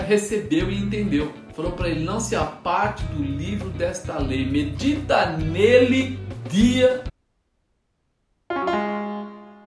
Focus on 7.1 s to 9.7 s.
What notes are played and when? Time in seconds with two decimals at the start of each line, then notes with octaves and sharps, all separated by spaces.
8.50 F4
8.56 C#4
8.62 F#3
8.67 F4
8.73 G#3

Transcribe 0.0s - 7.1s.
recebeu e entendeu. Falou para ele: não se aparte do livro desta lei, medita nele dia